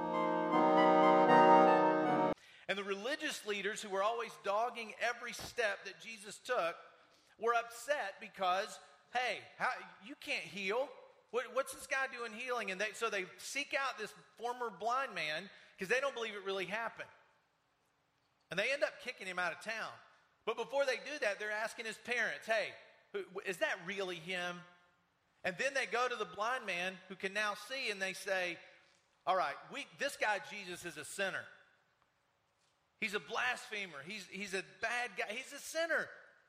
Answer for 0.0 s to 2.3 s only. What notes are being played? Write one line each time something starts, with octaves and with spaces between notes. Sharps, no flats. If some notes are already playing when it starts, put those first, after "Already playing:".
Already playing: F3 A#3 D#4
C6
D#3 F#3 B3 D#4 C6
B5
C6
D#3 F#3 B3 D#4 A#5
A5
D3 F#3 A#3 D#4 F#5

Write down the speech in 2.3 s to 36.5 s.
And the religious leaders who were always dogging every step that Jesus took were upset because, hey, how, you can't heal. What, what's this guy doing healing? And they, so they seek out this former blind man because they don't believe it really happened. And they end up kicking him out of town. But before they do that, they're asking his parents, hey, is that really him? And then they go to the blind man who can now see and they say, all right, we, this guy Jesus is a sinner. He's a blasphemer. He's, he's a bad guy. He's a sinner.